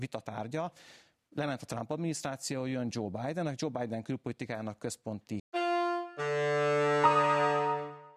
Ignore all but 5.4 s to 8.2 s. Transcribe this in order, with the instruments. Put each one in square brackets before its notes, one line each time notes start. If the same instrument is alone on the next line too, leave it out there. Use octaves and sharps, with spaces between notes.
[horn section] F4
D3
[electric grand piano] A#5 D#6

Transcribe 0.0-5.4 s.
vita tárgya lement a Trump adminisztráció, jön Joe Biden, Joe Biden külpolitikájának központi